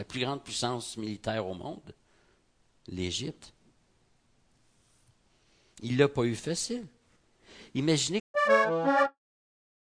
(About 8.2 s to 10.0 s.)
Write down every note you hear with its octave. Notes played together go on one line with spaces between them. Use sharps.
D5
A3 C#5
E3
C#4
D5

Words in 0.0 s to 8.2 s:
la plus grande puissance militaire au monde, l'Égypte. Il l'a pas eu facile. Imaginez